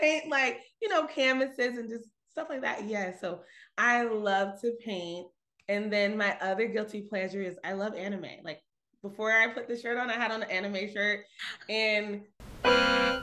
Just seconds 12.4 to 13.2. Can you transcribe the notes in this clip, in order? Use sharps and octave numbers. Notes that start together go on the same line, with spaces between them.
G3 A#3 C4 B4 F6 F#6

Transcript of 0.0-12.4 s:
paint like, you know, canvases and just stuff like that? Yeah. So I love to paint. And then my other guilty pleasure is I love anime. Like before I put the shirt on, I had on an anime shirt. And